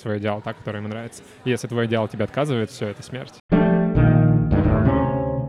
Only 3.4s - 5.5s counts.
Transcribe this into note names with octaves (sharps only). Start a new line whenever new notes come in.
F3 G3 A3 D4
A#1 D#3 A#3
D2 G2 D#3
G1 D#2 A2
D2 C3 A#3 C#4